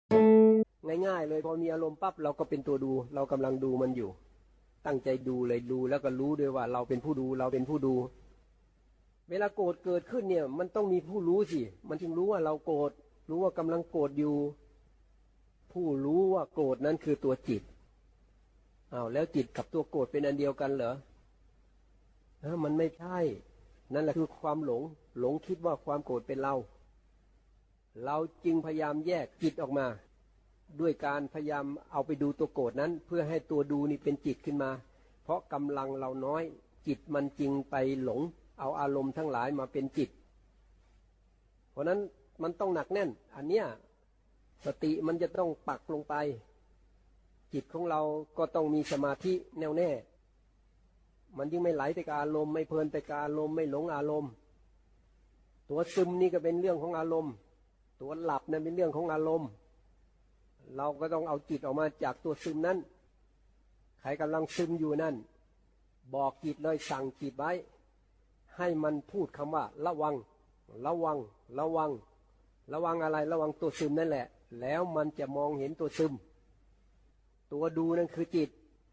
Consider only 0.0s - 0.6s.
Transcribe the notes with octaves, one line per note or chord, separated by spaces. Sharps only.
A3